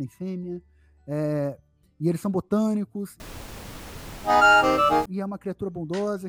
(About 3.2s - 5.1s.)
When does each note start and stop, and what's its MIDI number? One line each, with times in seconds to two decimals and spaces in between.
4.27 4.41 59
4.27 4.41 63
4.27 4.41 68
4.41 4.62 63
4.41 4.62 68
4.41 4.62 89
4.63 4.75 51
4.63 4.75 60
4.63 4.75 67
4.77 4.89 74
4.77 4.89 88
4.90 4.99 51
4.90 4.99 58
4.90 4.99 68